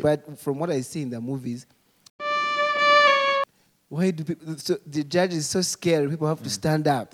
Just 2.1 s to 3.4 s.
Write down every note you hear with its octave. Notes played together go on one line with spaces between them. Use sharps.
D5
D5
C#5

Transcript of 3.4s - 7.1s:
why do people? So the judge is so scared. People have to mm. stand up.